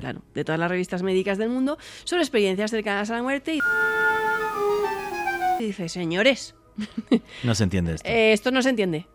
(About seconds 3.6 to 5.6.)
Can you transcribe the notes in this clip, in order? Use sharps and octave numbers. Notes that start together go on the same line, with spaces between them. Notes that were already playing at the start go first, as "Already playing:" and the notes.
Already playing: F6
A4
F6
D#6
G#4 D6
A#5
G4 A5
G#5
F4 G#5
G5
F#5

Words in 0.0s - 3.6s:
claro, de todas las revistas médicas del mundo, sobre experiencias cercanas a la muerte y